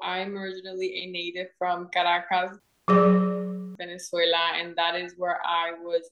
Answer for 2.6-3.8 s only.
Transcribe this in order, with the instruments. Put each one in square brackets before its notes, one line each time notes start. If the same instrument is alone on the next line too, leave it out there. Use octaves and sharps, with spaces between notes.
[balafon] F#3 G#4 D5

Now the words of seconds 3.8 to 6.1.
Venezuela, and that is where I was